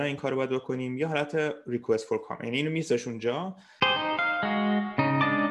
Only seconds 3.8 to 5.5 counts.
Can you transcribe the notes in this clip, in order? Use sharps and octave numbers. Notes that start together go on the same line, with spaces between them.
G4 G#4 C5
D#4
F5
G#3 F#4
C#3 D#4
G#3 D4 D#5 A5 D6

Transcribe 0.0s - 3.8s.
این کارو باید بکنیم یا حالت request for comment یعنی اینو میذاشت اونجا